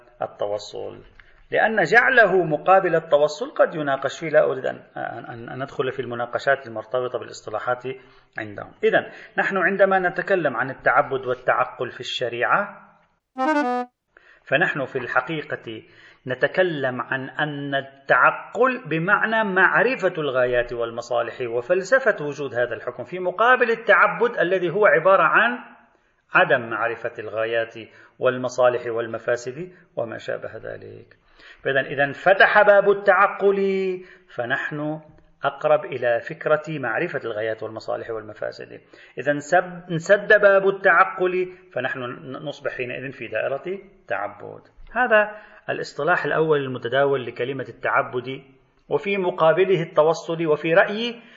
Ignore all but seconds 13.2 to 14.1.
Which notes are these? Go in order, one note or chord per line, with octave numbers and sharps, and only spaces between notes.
C4
D#4
D4
B3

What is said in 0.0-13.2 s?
التوصل. لأن جعله مقابل التوصل قد يناقش فيه. لا أريد أن, أن ندخل في المناقشات المرتبطة بالإصطلاحات عندهم. إذا نحن عندما نتكلم عن التعبد والتعقل في الشريعة